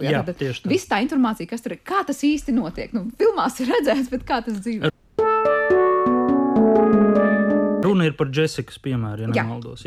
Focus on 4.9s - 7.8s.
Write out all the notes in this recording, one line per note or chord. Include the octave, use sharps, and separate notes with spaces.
A4
D5
F#4
B3
C#4
A3
G#4
G#3
D5
D4